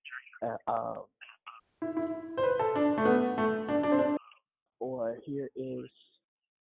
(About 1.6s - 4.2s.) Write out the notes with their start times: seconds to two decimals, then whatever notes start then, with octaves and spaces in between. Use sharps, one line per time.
1.82 E4
1.97 E4
2.37 C5
2.43 B4
2.59 A4
2.75 D4
2.98 A3
3.05 B3
3.38 A3
3.69 D4
3.83 D4
3.92 C4
3.99 D4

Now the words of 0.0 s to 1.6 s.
Uh, uh,